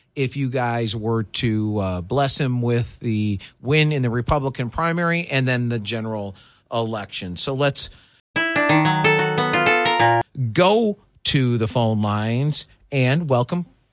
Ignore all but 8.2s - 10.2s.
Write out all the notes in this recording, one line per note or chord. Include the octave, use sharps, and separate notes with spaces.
E4
D4
D#3
F#3
A4
F#4
B3
F4
A4
A#4
A#2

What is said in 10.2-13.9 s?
go to the phone lines and welcome